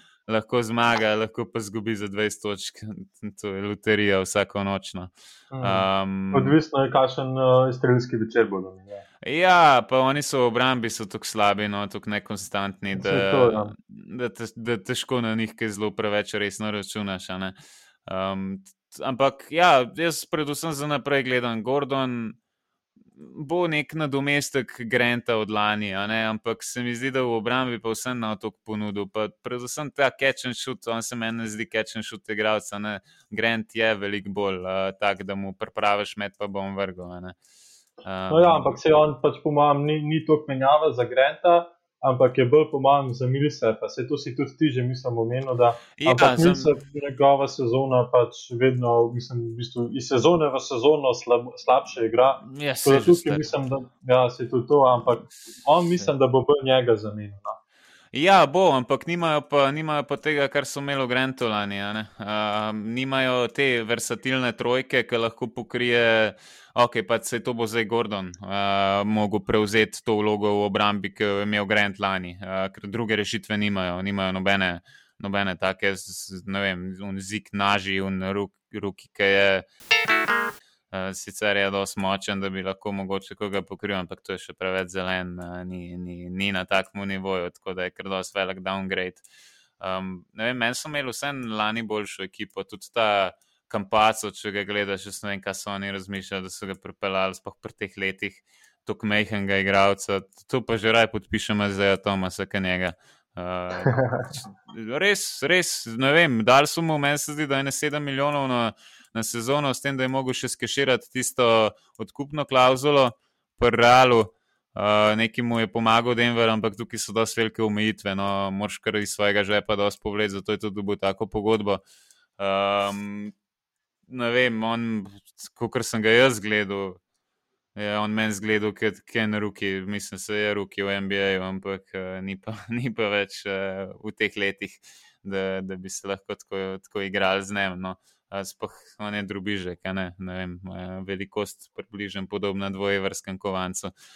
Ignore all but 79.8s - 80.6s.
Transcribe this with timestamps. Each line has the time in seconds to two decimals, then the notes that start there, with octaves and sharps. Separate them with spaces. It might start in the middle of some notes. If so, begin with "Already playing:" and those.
79.91 A4 A#4 F5 A#5
80.08 A3 E4 F#4
80.28 G#3 A#3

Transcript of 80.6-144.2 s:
Uh, sicer je dosti močen, da bi lahko mogoče koga pokril, ampak to je še preveč zelen, uh, ni, ni, ni na takem nivoju, tako da je kar dosti velik downgrade. Um, vem, meni so imeli vse lani boljšo ekipo, tudi ta kampaco, če ga gledaš, jaz ne vem, kaj so oni razmišljali, da so ga pripeljali, spoh pri teh letih, tako mehkega igralca. To pa že raj podpišemo za Tomasa Kanjega. Uh, res, res, ne vem, dal so mu, meni se zdi, da je ne 7 milijonov na na sezono, s tem, da je mogel še skeširati tisto odkupno klauzulo, preralu. Uh, Nekaj mu je pomagal, Denver, ampak tukaj so dosti velike omejitve. No, Moš kar iz svojega žepa dosti pogled, zato je tudi dobil tako pogodbo. Um, ne vem, on, kot sem ga jaz gledal, je on meni zgledal, kot Ken Ruki, mislim, se je Ruki v NBA, ampak uh, ni, pa, ni pa več uh, v teh letih, da, da bi se lahko tako, tako igral z njim. No. Uh, sploh ne drubižek, ne, ne vem, velikost približno podobna dvojevrskem kovancu.